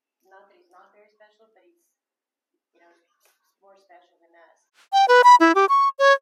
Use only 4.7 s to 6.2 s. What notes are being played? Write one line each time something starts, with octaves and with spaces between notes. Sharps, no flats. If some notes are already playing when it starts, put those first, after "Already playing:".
G5
B4
B5
E4
G4
C#6
C#5